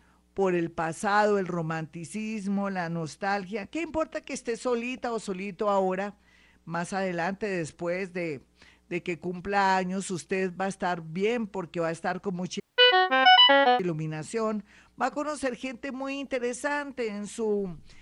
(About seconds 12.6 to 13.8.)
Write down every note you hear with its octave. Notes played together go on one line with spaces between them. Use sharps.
B4
F#4
C4
F#5
B5
C#4
B3